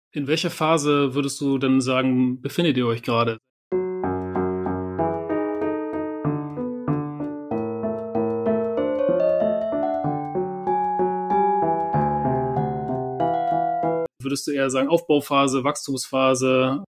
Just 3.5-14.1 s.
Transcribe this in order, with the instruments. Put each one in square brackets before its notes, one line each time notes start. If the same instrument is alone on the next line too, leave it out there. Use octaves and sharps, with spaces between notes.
[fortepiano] F#3 [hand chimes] F#4
[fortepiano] F#2
[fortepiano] F#2 [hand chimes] F#4
[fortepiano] F#2
[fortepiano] E3 [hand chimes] G#4
[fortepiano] D#4 [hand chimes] G#4
[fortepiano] D#4 [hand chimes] A4
[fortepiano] D#4
D3
B3
D3
D4
[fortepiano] A2 [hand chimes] A#4
[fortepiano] A3
[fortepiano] A2 [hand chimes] A#4
[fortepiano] A3 [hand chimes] A#4
[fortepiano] D4 [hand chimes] C5
[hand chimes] C#5
[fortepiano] F3
[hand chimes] D#5
[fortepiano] A3 [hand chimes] E5
[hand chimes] E5
[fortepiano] D4
[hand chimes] F#5
[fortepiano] D3 [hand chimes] G5
[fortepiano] F#3
[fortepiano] F#3 [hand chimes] G#5
[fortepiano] F#3
[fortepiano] G3 [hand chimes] G#5
[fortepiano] E3
[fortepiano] D2 [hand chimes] G#5
[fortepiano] C3
[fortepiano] D2 [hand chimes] F#5
[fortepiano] C3
[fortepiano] E3 [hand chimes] F5
[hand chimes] F#5
[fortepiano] E3 [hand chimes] F5
[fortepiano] E3 [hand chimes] B4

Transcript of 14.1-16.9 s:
Würdest du eher sagen Aufbauphase, Wachstumsphase?